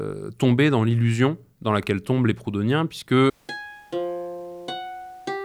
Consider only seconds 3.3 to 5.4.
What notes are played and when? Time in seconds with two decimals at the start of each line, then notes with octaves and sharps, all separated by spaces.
3.49 G#5
3.92 F3
4.68 F#5
5.27 G4